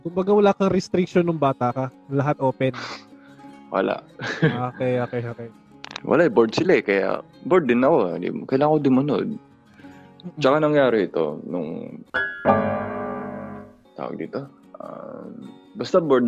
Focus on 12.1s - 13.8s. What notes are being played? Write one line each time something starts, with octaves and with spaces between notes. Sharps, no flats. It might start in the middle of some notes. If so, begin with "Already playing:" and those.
F6 F#6 G#6
G1 G#2 A3 C#5 G5 D6